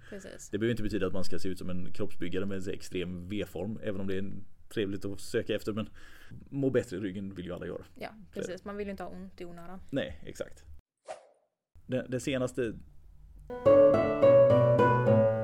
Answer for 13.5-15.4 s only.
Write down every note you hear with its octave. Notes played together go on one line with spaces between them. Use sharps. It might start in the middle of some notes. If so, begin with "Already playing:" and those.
Already playing: B3
D3 C#5
D3 E5
B2 C#5
B2 D5
B2 B4
A2 C#5